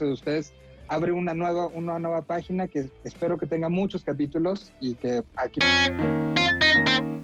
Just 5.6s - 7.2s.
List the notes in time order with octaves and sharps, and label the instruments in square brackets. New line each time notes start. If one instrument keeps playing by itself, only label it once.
[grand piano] F2 [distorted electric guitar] C#4
[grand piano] D#3 A#3 C#4
[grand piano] F2 [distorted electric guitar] F4
[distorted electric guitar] D#4
[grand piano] D#3 A#3 C#4
[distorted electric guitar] C4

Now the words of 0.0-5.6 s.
de ustedes, abre una nueva, una nueva página que espero que tenga muchos capítulos y que aquí